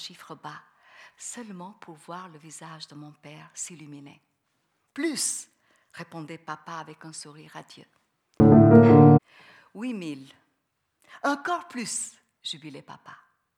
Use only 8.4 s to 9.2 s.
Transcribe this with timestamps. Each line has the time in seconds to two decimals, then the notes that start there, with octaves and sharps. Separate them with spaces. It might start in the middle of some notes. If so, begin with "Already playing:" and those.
Already playing: A2 D3 A3
8.52 A2
8.71 A#3
8.89 D3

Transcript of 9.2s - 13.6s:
Huit mille. Encore plus, jubilait papa.